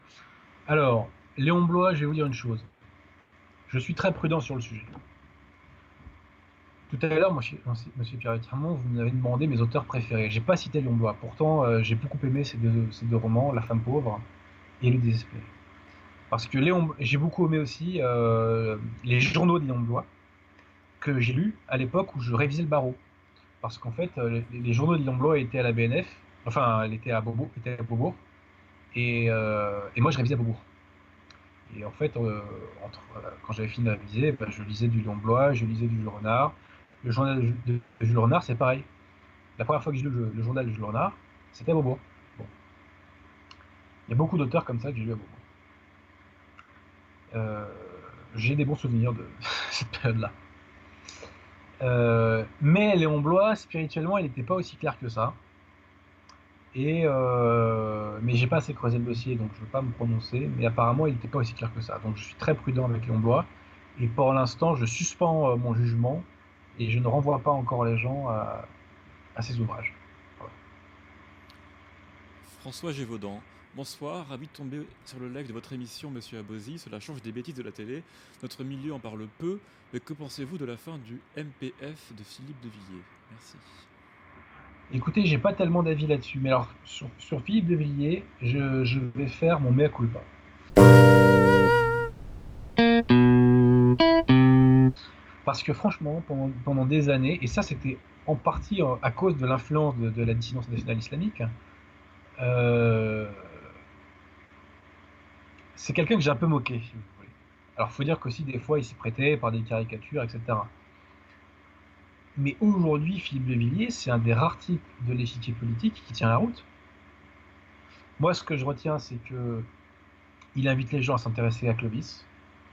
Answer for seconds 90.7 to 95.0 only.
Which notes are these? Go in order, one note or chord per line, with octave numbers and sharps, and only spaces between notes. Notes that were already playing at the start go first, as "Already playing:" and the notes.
G2 B2 C4 A#4
A#3
B2
E4
C3